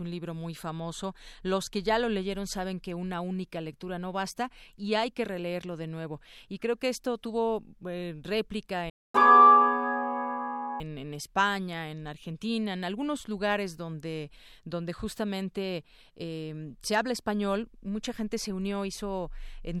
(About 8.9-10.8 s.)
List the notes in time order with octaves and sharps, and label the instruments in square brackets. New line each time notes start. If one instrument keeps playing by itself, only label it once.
[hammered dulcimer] B3 G#4 C#5 D6